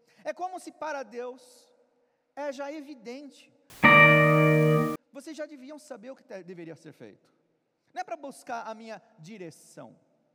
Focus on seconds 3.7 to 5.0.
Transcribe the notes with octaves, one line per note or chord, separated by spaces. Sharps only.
D#3 A#3 D5 A#5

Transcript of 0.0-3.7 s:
É como se para Deus é já evidente,